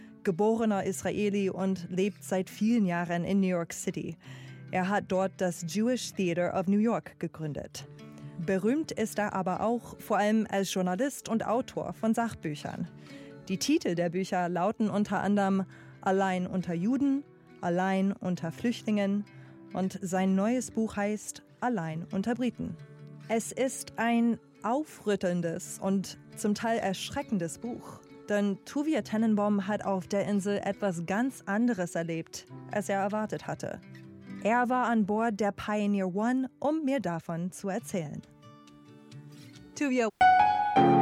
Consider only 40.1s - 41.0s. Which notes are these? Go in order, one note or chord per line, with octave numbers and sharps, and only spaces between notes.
F#5
G#5
C#3 F3 A3 G5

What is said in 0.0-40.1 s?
geborener Israeli und lebt seit vielen Jahren in New York City. Er hat dort das Jewish Theater of New York gegründet. Berühmt ist er aber auch vor allem als Journalist und Autor von Sachbüchern. Die Titel der Bücher lauten unter anderem Allein unter Juden, Allein unter Flüchtlingen und sein neues Buch heißt allein unter Briten. Es ist ein aufrüttelndes und zum Teil erschreckendes Buch. Denn Tuvia Tenenbaum hat auf der Insel etwas ganz anderes erlebt, als er erwartet hatte. Er war an Bord der Pioneer One, um mir davon zu erzählen. Tuvia,